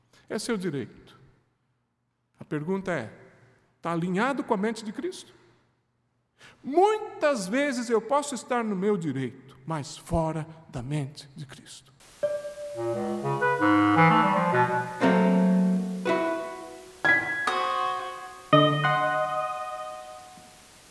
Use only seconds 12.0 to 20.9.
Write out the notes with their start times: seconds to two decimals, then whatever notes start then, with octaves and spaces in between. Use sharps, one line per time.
12.23 D5
12.75 A#2
12.95 C#2
13.23 C#3
13.41 B4
13.60 G#2
13.96 E3
14.10 A3
14.23 G3
14.35 F3
14.53 B2
15.01 F#3 A3 A#3 C4 D4
16.05 E4 F#4 B4
17.05 G#6 B6
17.47 F#4 C5 D#6
18.53 D3 D#5
18.84 F#5 C6 F#6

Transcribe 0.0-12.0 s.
É seu direito. A pergunta é: está alinhado com a mente de Cristo? Muitas vezes eu posso estar no meu direito, mas fora da mente de Cristo.